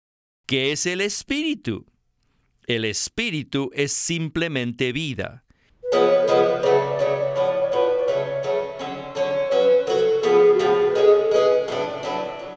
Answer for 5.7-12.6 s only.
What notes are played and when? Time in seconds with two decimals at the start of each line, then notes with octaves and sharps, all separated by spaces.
5.83 B4
5.92 F3 G#3 B3 C#5
6.10 C#5
6.23 A4
6.27 F3 G#3 B3 B4
6.63 C#3 F#3 A3 D5
6.96 D5
6.99 C#3 F#3 A3 C#5
7.36 A2 F3 B3 F#4
7.47 D5
7.59 C#5
7.72 A2 F3 B3 F#4 B4
7.99 D5
8.08 C#3 F#3 A3 C#4 C#5
8.43 C#3 F#3 A3 C#4
8.79 D3 F#3 C#4
9.15 D3 F#3 C#4 C#5
9.51 F#3 C#4 F#4 B4
9.80 B4
9.87 F#3 C#4 F#4 A4
10.23 A2 F3 B3 G#4
10.54 F#4
10.59 A2 F3 B3 G#4
10.88 B4
10.95 G#3 C#4 G#4 A4
11.14 A4
11.31 G#3 C#4 G#4 B4
11.68 A2 F#3 A3 D4
12.03 A2 F#3 A3 D4
12.39 F#3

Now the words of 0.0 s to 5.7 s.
¿Qué es el espíritu? El espíritu es simplemente vida